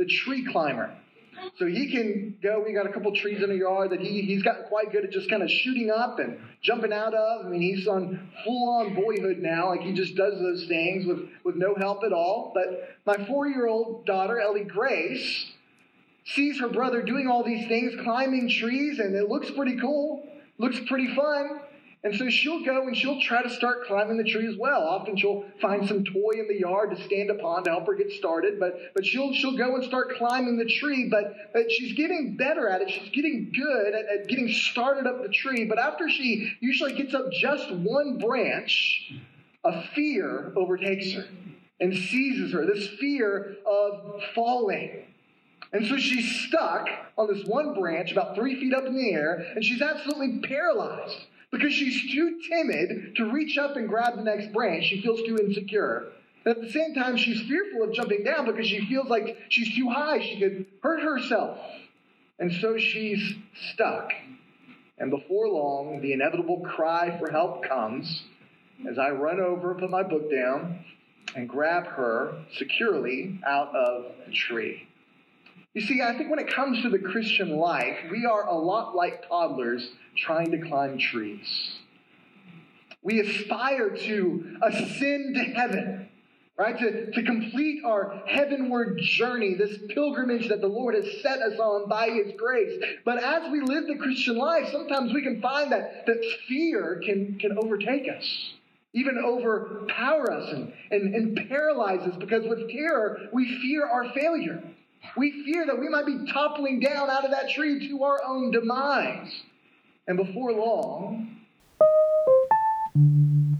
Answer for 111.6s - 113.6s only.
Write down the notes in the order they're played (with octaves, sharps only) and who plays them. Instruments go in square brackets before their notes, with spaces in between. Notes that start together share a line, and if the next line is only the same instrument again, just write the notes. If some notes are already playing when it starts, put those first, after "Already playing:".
[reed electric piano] D#5
C5
A5
D3